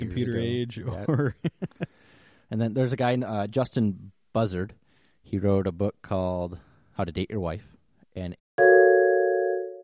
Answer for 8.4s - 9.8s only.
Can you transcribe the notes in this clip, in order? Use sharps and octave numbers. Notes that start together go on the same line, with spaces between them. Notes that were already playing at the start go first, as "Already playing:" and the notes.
F#4 A4 A#4 C#5 F5 G#6